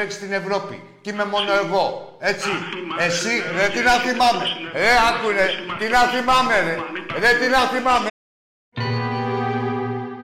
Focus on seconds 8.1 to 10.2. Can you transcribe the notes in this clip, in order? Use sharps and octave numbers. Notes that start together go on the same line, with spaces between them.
A#2 B3 G4 G#4 B4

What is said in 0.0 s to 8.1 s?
έχεις στην Ευρώπη. Και είμαι μόνο εγώ. Έτσι. Εσύ, ρε, τι να θυμάμαι. Ρε, άκου, ρε, τι να θυμάμαι, ρε. Ρε, τι να θυμάμαι,